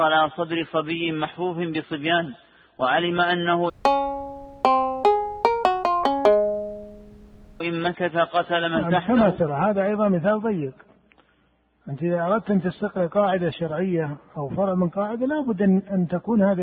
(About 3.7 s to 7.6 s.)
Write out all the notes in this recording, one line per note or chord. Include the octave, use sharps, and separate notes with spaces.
C#4
C4
G#4
A#4
F#4
F4
C#4
G#3